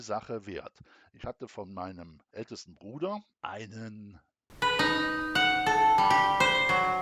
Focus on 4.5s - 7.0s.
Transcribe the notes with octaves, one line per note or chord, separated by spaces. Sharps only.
B4
D#4
F#5
A4
G3
G4
C5
F#3